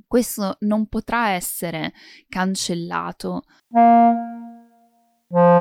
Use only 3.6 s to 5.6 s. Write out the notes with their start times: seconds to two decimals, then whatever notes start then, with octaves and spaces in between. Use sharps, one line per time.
3.73 A#3
5.33 F3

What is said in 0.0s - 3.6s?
Questo non potrà essere cancellato